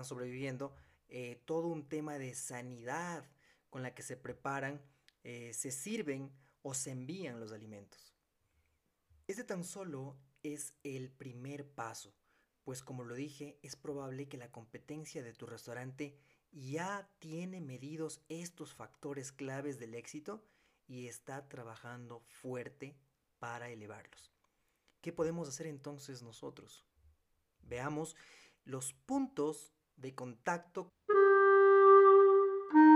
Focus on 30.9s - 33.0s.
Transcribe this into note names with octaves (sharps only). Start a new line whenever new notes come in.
G#4
G4
D#4